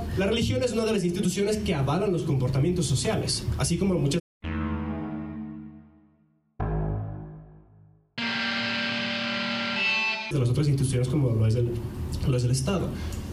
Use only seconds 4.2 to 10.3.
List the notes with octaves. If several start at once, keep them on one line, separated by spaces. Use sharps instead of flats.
E2 D#3 G#3 A3
G#1
G3 A#3
E5 A5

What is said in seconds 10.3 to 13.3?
de las otras instituciones como lo es el, lo es el Estado.